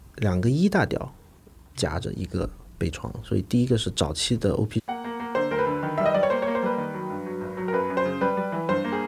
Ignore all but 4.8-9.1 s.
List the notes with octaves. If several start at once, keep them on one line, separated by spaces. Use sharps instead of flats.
A#3 F#5
A#3
A#3
D3 C5
D2 A#4
B4
D3
D#3
G3 E5
D#5
G3 D5
C#5
A#3 C5
A#3 C#5
C5
G3 B4
D#3
F#3
G2
F#3
G#1
F#3
A#4
F#2 B4
F#2
C5
C#3
G3 B4
G3
E3
G2 C5
A#3
G#4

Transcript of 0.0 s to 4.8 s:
两个一大调夹着一个 悲怆，所以第一个是早期的 O.P.